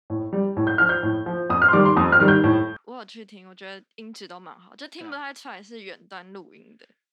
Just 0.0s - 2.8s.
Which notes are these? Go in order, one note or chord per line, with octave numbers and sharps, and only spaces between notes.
A2
G3
A2
G6
F3 F6
G6
A2
F3
F2 D#6
F6
C6
D#3 G3 D6
C6
F2 D#6
F6
D#3 G3
G6
A2